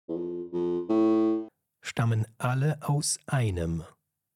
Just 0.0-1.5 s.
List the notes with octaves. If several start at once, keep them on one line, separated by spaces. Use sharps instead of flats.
E2
F2
F2
A2